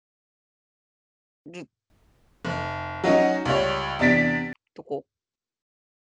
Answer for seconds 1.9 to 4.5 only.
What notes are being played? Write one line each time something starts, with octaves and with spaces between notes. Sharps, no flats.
F1
F#3 C#4 D#4 F#4
C#2 G3 C#5
E2 C3 D4 A6 B6 D7